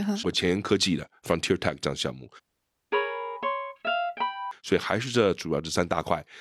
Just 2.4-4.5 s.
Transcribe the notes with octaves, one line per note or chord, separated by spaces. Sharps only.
G#4 A#4 C#5 B5
C#5 C6
E5 F5
G5 B5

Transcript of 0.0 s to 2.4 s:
或前沿科技的 Frontier Tech 这样项目。